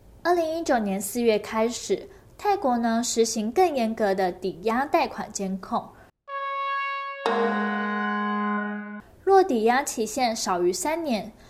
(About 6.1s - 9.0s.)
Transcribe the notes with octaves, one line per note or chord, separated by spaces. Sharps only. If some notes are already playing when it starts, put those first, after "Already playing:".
C#5
G#3 A#3 F#5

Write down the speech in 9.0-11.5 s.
若抵押期限少于三年，